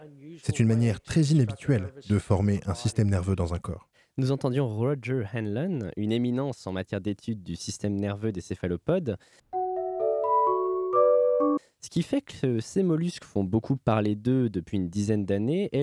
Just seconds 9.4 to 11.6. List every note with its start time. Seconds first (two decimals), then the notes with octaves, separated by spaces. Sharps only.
9.53 F#4 F#5
9.76 E5
10.00 A4 D5 E5
10.24 B5
10.47 F#4 C#6
10.93 B4 D5 D6
11.40 D4 C#6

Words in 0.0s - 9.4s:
C'est une manière très inhabituelle de former un système nerveux dans un corps. Nous entendions Roger Hanlon, une éminence en matière d'étude du système nerveux des céphalopodes,